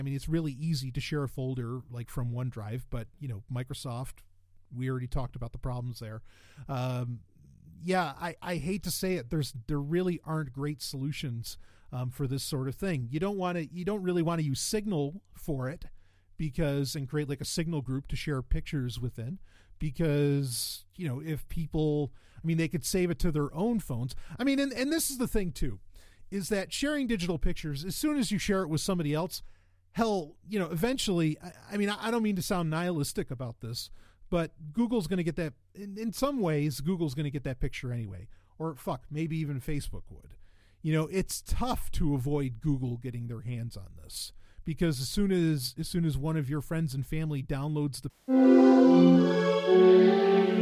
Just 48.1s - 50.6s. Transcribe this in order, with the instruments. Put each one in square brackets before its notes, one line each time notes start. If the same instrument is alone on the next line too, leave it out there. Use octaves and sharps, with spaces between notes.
[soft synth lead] C4 [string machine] F4 G4 B4
[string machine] F3 D6 F#6
A4 C#5 G#6
[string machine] F#3 A3 [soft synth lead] F#4
[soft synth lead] G4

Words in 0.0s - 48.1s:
I mean, it's really easy to share a folder like from OneDrive, but you know, Microsoft, we already talked about the problems there. Um, yeah, I, I hate to say it. There's there really aren't great solutions um, for this sort of thing. You don't want to. You don't really want to use Signal for it because and create like a Signal group to share pictures within because you know if people i mean they could save it to their own phones. I mean and, and this is the thing too is that sharing digital pictures as soon as you share it with somebody else hell you know eventually i, I mean I, I, don't mean to sound nihilistic about this but google's going to get that in, in some ways google's going to get that picture anyway. Or fuck maybe even facebook would. You know it's tough to avoid google getting their hands on this because as soon as as soon as one of your friends and family downloads the